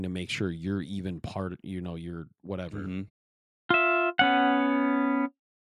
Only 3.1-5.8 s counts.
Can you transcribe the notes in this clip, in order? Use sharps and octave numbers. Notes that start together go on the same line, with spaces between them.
F4 E5
B3 C#4 F#5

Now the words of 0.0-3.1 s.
to make sure you're even part, you know, you're whatever. Mhm.